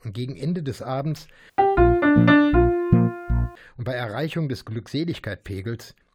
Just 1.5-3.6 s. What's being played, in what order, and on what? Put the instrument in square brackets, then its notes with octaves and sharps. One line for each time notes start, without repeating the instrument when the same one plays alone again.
[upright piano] G4
[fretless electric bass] A#1 [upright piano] F4
[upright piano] D4
[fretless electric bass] A#2 F3 A#3
[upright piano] D4
[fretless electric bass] A#1 [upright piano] F4
[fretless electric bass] A#2 F3 A#3
A#1